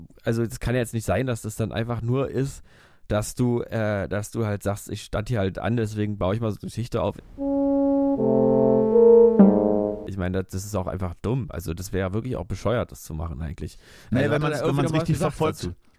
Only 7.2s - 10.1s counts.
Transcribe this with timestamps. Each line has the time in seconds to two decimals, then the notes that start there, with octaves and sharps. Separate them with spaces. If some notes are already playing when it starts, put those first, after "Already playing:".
7.39 C#4
8.18 C3 A3
8.93 A#4
9.39 G#2 G3